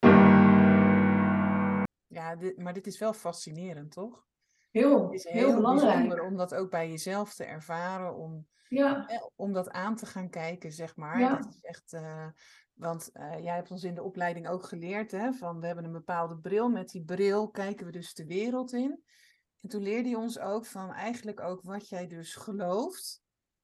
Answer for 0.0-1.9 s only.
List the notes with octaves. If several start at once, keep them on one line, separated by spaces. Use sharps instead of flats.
G1 G2 D#3 G3 A#3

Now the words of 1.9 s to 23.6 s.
ja dit, maar dit is wel fascinerend, toch? Heel, het is heel, heel belangrijk. om dat ook bij jezelf te ervaren, om, ja. om dat aan te gaan kijken, zeg maar. Ja. Dat is echt, uh, want uh, jij hebt ons in de opleiding ook geleerd, hè, van we hebben een bepaalde bril. Met die bril kijken we dus de wereld in. En toen leerde je ons ook van eigenlijk ook wat jij dus gelooft,